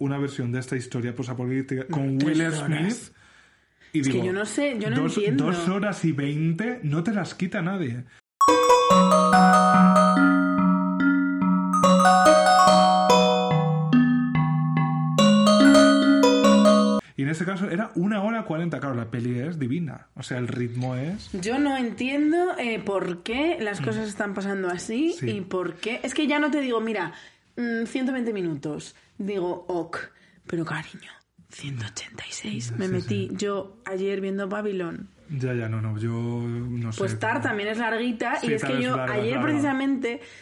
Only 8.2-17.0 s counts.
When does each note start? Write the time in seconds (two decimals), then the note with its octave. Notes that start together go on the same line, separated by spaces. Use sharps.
8.41 C#6
8.48 D#4 B4 B5
8.63 C#6
8.69 B4 B5
8.90 F#3 C#5 C#6
9.11 D#5 D#6
9.33 F#3 F#5 F#6
9.53 D#5 D#6
9.74 F#3
9.96 D#5 D#6
10.17 C#4
10.58 F#3
11.00 C#4
11.42 F#3
11.73 D#6
11.83 F#3 C#5 C#6
12.00 D#6
12.05 F#5 F#6
12.25 D#4 D#5 D#6
12.46 F#5 F#6
12.59 C#6
12.67 F#3 D#5 D#6
13.09 F#3 B4 B5
13.51 D#3
13.93 B3
14.35 D#3
14.77 D#3
15.18 G#3 C#5 C#6
15.47 D#5 D#6
15.60 C#4 F#6
15.74 D#5 D#6
16.02 C#4
16.23 B4 B5
16.44 G#3 C#5 C#6
16.65 D#5 D#6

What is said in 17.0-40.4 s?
Y en este caso era una hora cuarenta. Claro, la peli es divina. O sea, el ritmo es... Yo no entiendo eh, por qué las cosas están pasando así Mm. Sí. y por qué. Es que ya no te digo, mira, mm, 120 minutos. Digo, ok. Pero cariño, 186. Me Sí, metí yo ayer viendo Babylon. Ya, ya, no, no, yo no sé. Pues Tar también es larguita Sí, y es que yo larga, ayer precisamente